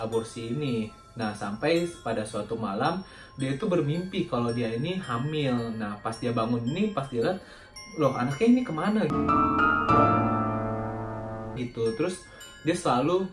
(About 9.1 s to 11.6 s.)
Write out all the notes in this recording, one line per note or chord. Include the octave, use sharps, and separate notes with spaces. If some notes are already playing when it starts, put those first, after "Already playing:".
Already playing: F2 D3 F3 A3 C4 C#6 D#6
D6 E6
D#6 F6
A2 F3 A#3 D4 D6 E6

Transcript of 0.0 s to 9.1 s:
aborsi ini. Nah, sampai pada suatu malam dia itu bermimpi kalau dia ini hamil. Nah, pas dia bangun ini, pas dia lihat, loh anaknya ini ke mana